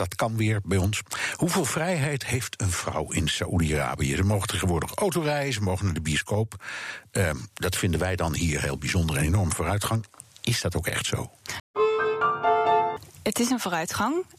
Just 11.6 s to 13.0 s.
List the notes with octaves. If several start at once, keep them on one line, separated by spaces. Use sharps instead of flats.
A4 C6 D#6
D#6 G6
D6 F6
A4 F5 A5
F5 A5